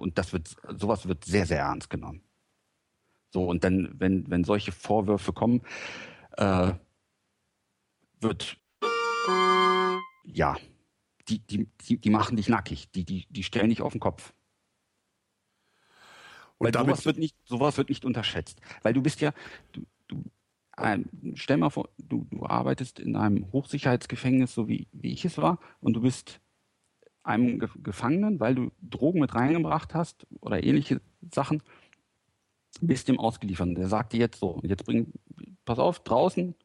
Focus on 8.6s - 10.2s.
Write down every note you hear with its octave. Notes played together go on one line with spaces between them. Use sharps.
A#4 D6
F#3 C6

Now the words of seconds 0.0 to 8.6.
und das wird sowas wird sehr sehr ernst genommen. So und dann wenn wenn solche Vorwürfe kommen, äh, wird